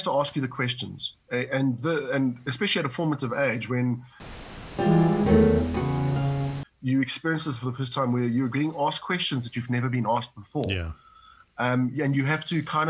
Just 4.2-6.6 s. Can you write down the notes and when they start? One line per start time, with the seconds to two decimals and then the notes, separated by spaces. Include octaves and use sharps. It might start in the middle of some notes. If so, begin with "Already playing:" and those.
4.79 E3 G3 G#3 F4
5.26 E2 D#3 F#3 A3
5.74 E2 C#3 F#4
6.16 F5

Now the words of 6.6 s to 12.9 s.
you experience this for the first time, where you're being asked questions that you've never been asked before. Yeah, um, and you have to kind